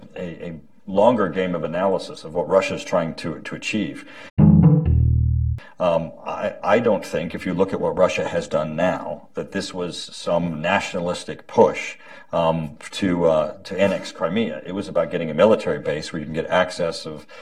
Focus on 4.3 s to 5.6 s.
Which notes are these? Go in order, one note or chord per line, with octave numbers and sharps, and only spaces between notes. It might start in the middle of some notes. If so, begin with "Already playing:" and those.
E1 D#3 F3 G#3
D3 E3
D#1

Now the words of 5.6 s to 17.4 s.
Um, I, I, don't think, if you look at what Russia has done now, that this was some nationalistic push um, to uh, to annex Crimea. It was about getting a military base where you can get access of